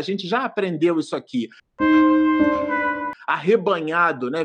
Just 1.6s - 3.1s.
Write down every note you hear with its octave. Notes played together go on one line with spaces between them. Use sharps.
D#4 C5
C5
D4
B4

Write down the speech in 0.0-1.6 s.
A gente já aprendeu isso aqui.